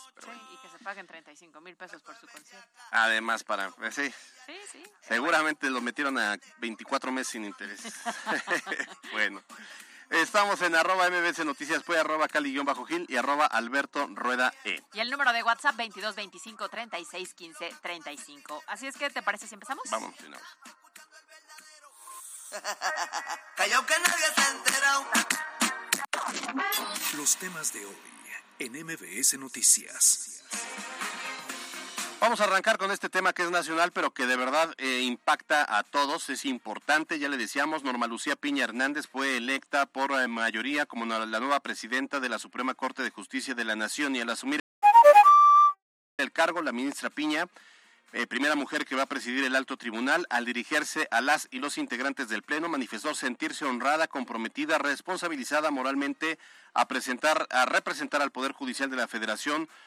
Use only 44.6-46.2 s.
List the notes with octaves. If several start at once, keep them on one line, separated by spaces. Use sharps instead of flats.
G#5
A#5
D5
G#5
D6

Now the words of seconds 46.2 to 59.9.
el cargo, la ministra Piña, eh, primera mujer que va a presidir el alto tribunal, al dirigirse a las y los integrantes del Pleno, manifestó sentirse honrada, comprometida, responsabilizada moralmente a presentar, a representar al Poder Judicial de la Federación